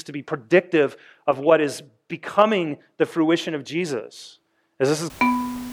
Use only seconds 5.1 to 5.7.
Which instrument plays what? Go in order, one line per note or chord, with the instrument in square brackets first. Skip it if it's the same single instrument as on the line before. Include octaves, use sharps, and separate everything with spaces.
[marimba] B3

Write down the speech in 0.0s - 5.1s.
to be predictive of what is becoming the fruition of Jesus. As this is